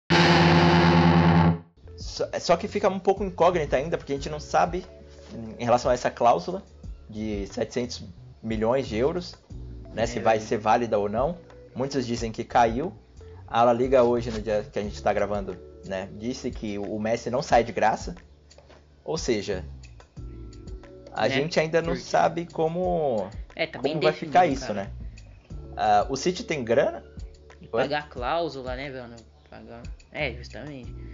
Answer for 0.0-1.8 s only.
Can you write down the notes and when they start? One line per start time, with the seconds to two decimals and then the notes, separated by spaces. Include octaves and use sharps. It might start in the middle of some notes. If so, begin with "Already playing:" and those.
0.11 F2 E3 F3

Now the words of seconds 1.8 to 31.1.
Só, só que fica um pouco incógnita ainda, porque a gente não sabe em relação a essa cláusula de 700 milhões de euros, né, É, se vai velho. ser válida ou não. Muitos dizem que caiu. A La Liga hoje, no dia que a gente está gravando, né, disse que o Messi não sai de graça. Ou seja, a Né, gente ainda não porque- sabe como, É, tá bem como vai definido, ficar isso, cara. né? Ah, o City tem grana? Pagar a cláusula, né, velho? Pagar. É, justamente.